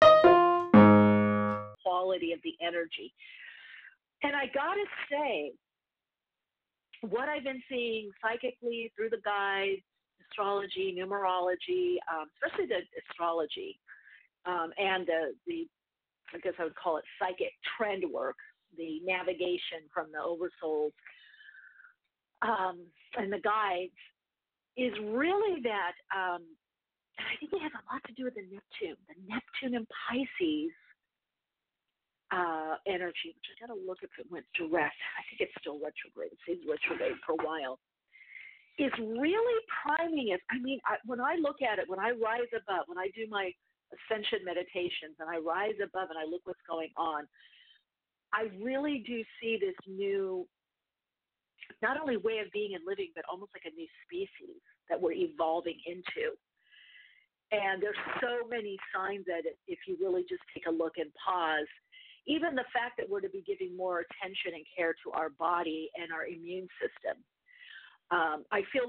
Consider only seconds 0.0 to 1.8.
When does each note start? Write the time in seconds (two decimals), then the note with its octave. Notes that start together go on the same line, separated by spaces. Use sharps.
0.02 D#5
0.24 F4
0.74 G#2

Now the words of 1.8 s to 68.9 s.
quality of the energy. And I got to say, what I've been seeing psychically through the guides, astrology, numerology, um, especially the astrology, um, and the the I guess I would call it psychic trend work, the navigation from the oversouls um, and the guides is really that. Um, and I think it has a lot to do with the Neptune, the Neptune and Pisces uh, energy, which I got to look if it went direct. I think it's still retrograde. It stays retrograde for a while. Is really priming us. I mean, I, when I look at it, when I rise above, when I do my ascension meditations and I rise above and I look what's going on, I really do see this new, not only way of being and living, but almost like a new species that we're evolving into. And there's so many signs that if you really just take a look and pause, even the fact that we're to be giving more attention and care to our body and our immune system. Um, I feel